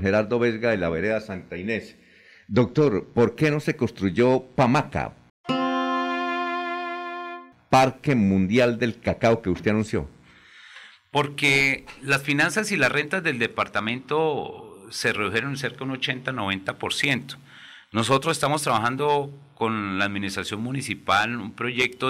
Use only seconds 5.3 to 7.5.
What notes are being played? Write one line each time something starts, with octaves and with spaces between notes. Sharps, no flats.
C4 F4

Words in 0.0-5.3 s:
Gerardo Vesga de la vereda Santa Inés. Doctor, ¿por qué no se construyó Pamaca,